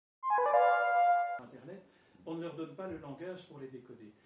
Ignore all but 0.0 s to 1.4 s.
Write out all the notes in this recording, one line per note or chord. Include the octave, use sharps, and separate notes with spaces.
C6
G#5
B4
D5
F5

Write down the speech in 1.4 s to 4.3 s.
Internet. On ne leur donne pas le langage pour les décoder.